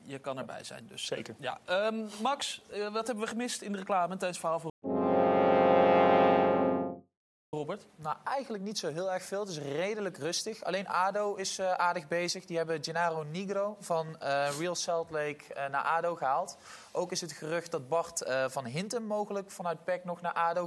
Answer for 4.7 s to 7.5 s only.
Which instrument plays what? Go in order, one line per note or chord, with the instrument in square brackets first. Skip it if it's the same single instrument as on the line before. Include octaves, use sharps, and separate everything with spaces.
[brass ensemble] F#2 A2 C#3 F3 G#3 C4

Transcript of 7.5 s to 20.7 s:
Robert? Nou, eigenlijk niet zo heel erg veel. Het is redelijk rustig. Alleen ADO is eh, aardig bezig. Die hebben Gennaro Nigro van eh, Real Salt Lake naar ADO gehaald. Ook is het gerucht dat Bart eh, van Hintem mogelijk vanuit PEC nog naar ADO